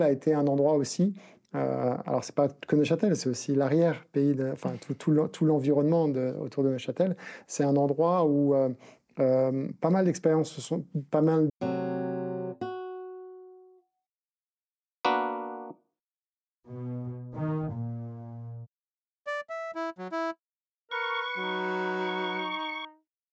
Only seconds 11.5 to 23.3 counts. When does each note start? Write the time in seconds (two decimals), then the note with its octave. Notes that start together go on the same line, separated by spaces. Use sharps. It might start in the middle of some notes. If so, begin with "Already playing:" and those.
11.61 C3 F#3 A3 C4
12.61 F#4
15.05 A#3 B3 D4 F#4 A#4 B4
16.68 B2
17.34 D#3
17.72 A#2
19.27 D5
19.50 E5
19.75 E4
19.98 F#3
20.12 E4
20.91 A#4 B4 C#6
21.37 F#3 D#4